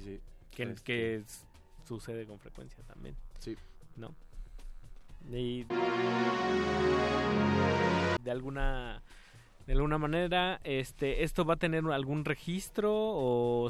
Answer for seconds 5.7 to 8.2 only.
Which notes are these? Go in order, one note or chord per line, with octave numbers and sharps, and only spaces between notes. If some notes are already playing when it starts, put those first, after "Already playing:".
Already playing: B2 F#3 A#3 F4
F#4
D#2 C#3 G#3 F#4
G#4
F#2 C#3 F3 G#3 A#4
B4